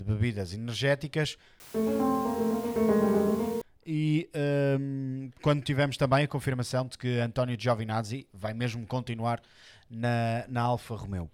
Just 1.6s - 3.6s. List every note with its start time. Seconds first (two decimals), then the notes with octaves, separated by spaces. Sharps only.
1.74 A3
1.87 C#4
1.99 C4
2.25 A#3
2.38 A3
2.51 A#3
2.64 A#3
2.76 A3
2.89 G#3
3.02 G3
3.14 G#3
3.27 A3
3.39 A#3